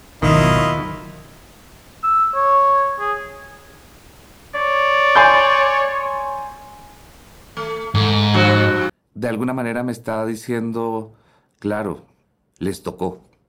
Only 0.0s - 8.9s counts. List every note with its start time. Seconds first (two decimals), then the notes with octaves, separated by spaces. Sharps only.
0.22 G#1 D#2 B2 D#3 F#3 E4 F4 D#5
2.03 E6
2.35 C#5
3.00 G#4
4.55 C#5 D5
5.15 G#5 C6 G6
7.57 A3
7.95 G#2 A3
8.34 G2 F3 F#4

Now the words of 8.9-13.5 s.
de alguna manera me está diciendo, claro, les tocó,